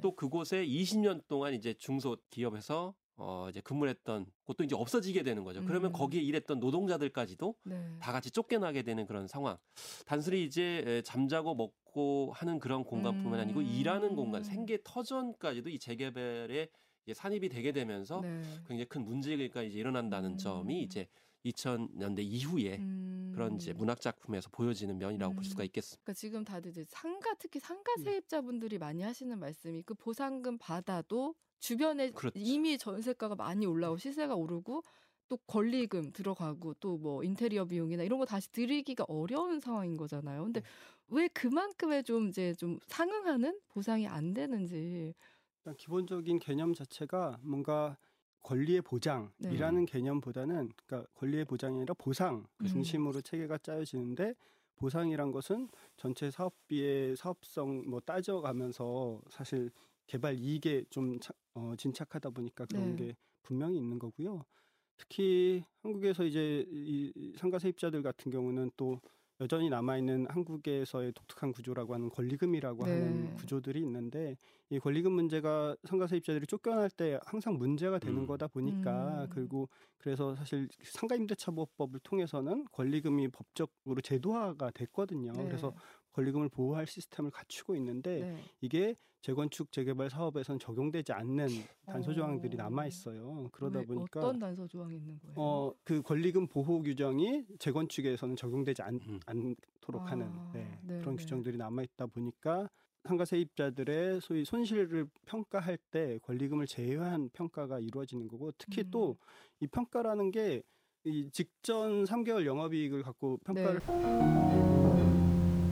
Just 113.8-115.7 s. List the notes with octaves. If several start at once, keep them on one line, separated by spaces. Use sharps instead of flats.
F4 F5
A#3 F5
D#3 F#5
F#2 F5
F#3
C#3
F2
F2